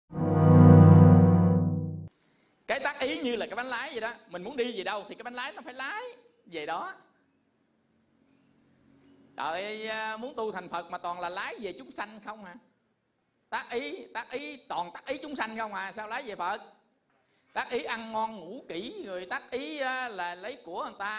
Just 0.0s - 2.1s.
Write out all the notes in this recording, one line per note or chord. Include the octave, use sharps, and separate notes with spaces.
G2 D#3 F3 F#3 B3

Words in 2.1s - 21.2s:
Cái tác ý như là cái bánh lái vậy đó. Mình muốn đi về đâu thì cái bánh lái nó phải lái về đó đợi à, muốn tu thành Phật mà toàn là lái về chúng sanh không à Tác ý, tác ý, toàn tác ý chúng sanh không à? Sao lái về Phật? Tác ý ăn ngon ngủ kỹ Rồi tác ý à, là lấy của người ta